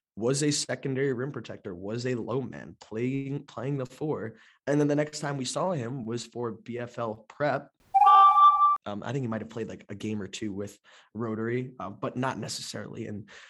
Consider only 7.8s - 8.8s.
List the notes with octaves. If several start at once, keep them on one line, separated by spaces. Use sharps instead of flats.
G5
G#5
D6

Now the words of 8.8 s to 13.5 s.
Um, I think he might have played like a game or two with Rotary, uh, but not necessarily in